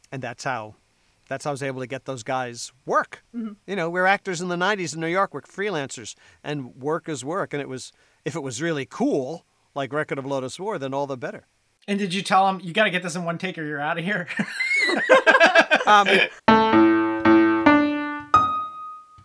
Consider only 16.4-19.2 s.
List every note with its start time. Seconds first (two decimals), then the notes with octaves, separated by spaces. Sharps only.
16.48 A3
16.73 A2
17.25 A2
17.66 D4
18.34 D#6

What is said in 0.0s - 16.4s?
and that's how that's how I was able to get those guys work. You know, we're actors in the '90s in New York. We're freelancers, and work is work. And it was if it was really cool, like Record of Lodoss War, then all the better. And did you tell them, you got to get this in one take or you're out of here? um,